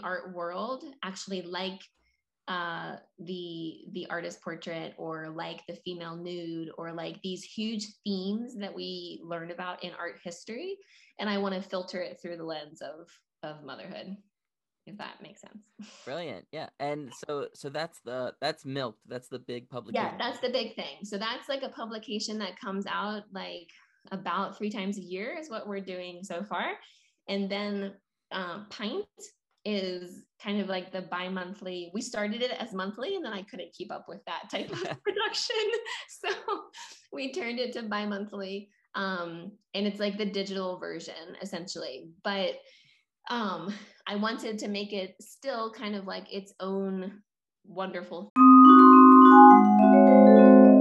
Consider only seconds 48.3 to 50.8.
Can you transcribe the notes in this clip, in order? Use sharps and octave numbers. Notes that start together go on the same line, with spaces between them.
C4 D#6
D#6
D#4 F#4 C#6
C6
C4
C6
D#4 F#4
G#5
G#3 F#5
F#5
C4 F#4 E5
C#5
G#3 C5
A4
C4 F#4
C#5
C4 D#5